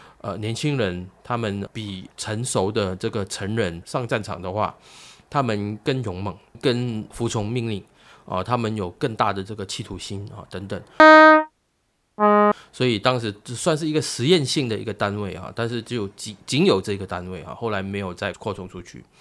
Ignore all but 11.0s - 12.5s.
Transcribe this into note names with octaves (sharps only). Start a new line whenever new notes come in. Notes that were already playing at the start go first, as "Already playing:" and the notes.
Already playing: D#4
G#3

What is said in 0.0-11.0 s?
呃年轻人，他们比成熟的这个成人上战场的话，他们更勇猛，更服从命令。啊，他们有更大的这个企图心啊，等等，